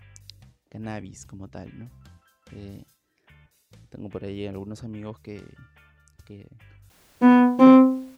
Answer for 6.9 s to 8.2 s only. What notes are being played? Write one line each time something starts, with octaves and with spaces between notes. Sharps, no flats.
B3
C4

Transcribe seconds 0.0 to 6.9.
cannabis como tal, ¿no? Eh, tengo por ahí algunos amigos que, que,